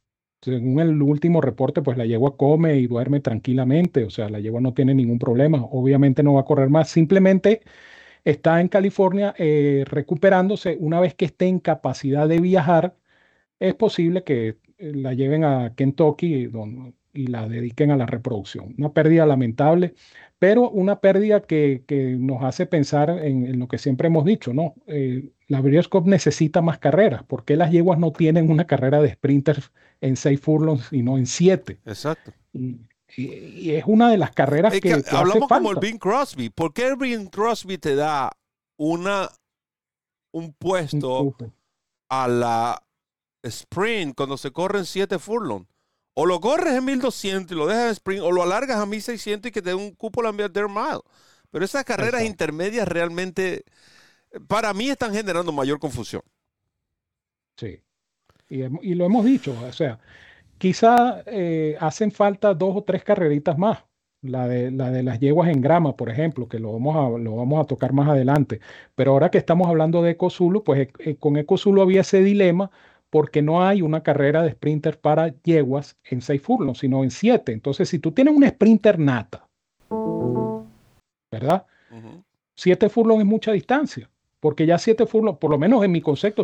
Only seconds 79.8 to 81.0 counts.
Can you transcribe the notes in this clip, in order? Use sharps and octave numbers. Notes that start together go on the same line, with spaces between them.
A3
E3
B2
A3